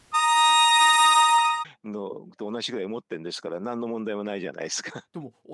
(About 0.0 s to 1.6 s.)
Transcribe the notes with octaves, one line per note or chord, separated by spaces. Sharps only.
A#5 D#6